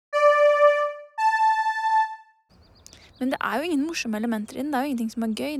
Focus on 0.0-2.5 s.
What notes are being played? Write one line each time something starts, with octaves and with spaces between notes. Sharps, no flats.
D5
A5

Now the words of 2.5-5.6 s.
Men det er jo ingen morsomme elementer i den. Det er jo ingenting som er gøy.